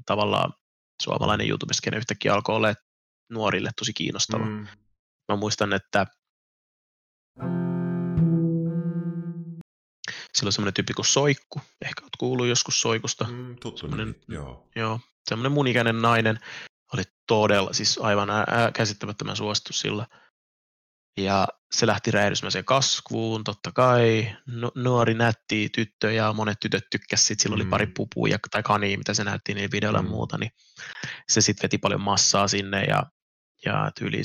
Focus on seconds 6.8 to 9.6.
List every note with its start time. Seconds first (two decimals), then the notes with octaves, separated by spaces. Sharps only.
7.38 C3 F3
8.17 E3
8.66 F3